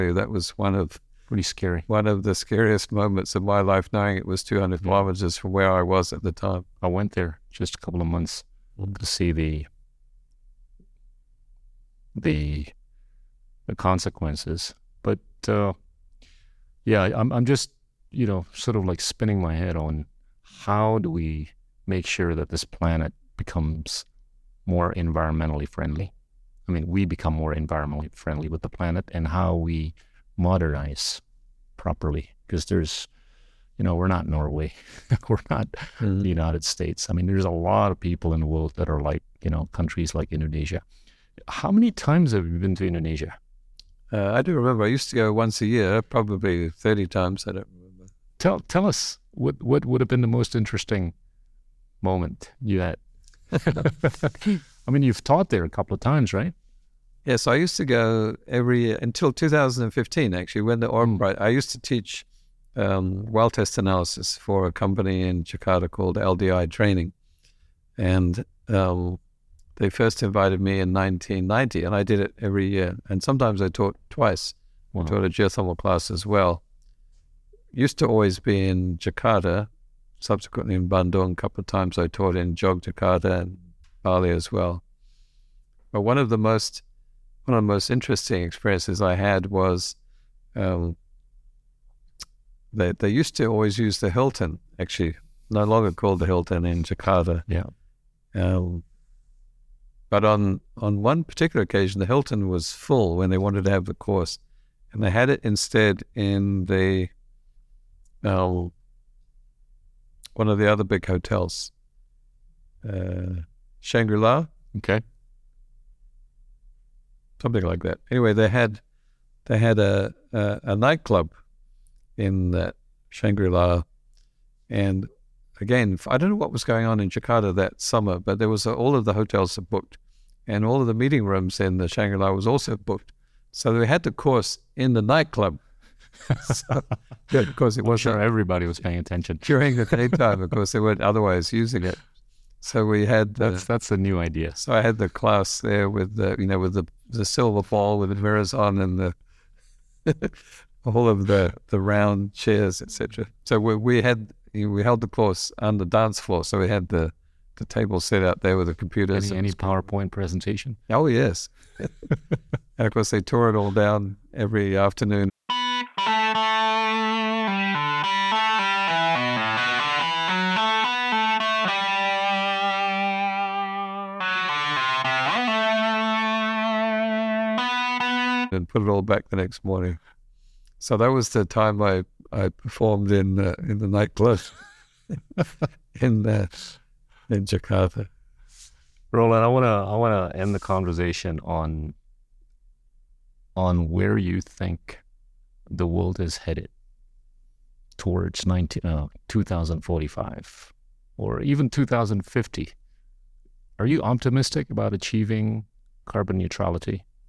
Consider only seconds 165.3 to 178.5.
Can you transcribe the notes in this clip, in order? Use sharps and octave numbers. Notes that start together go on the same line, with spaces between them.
B3
G3
A3
A3
G3
D3
G3
A3
G3
E3
B2
A2
B2
D3
E3
F#3
A3
B3
A3
A3
F#3
G3
F#3
D3
C3
C3
B3
A3
B3
B3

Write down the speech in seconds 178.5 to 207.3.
and put it all back the next morning. So that was the time I I performed in uh, in the nightclub in uh, in Jakarta. Roland, I wanna I wanna end the conversation on on where you think the world is headed towards 19, uh, 2045 or even 2050. Are you optimistic about achieving carbon neutrality?